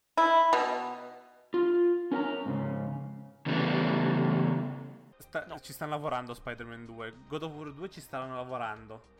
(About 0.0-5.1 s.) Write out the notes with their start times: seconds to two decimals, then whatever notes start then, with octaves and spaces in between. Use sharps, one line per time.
0.17 E4
0.53 B2
1.54 F4
2.12 C#4 A#4 G#5 A#5
2.46 G#2 C#3
3.46 C#3 E3 G3 A3 B3